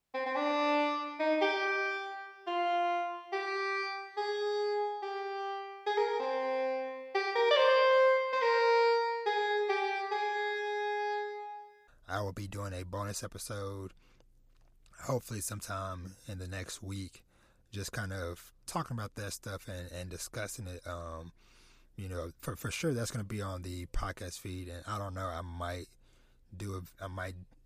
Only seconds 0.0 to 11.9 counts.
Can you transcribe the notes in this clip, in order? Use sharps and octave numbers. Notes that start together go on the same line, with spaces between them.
C4
C4
D4
D#4
G4
F4
G4
G#4
G4
G#4
A#4
A#4
C4
G4
A#4
D5
C5
C5
A#4
G#4
G4
G#4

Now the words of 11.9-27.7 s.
I will be doing a bonus episode, hopefully sometime in the next week, just kind of talking about that stuff and, and discussing it. Um, you know, for for sure that's going to be on the podcast feed, and I don't know, I might do a, I might